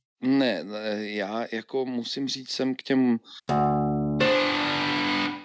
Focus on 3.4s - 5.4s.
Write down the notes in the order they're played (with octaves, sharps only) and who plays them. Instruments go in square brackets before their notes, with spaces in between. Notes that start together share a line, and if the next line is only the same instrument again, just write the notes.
[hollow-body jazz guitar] D2
[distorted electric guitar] B3 D4 [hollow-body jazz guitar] C5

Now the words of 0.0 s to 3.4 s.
Ne, já jako musím říct, jsem k těm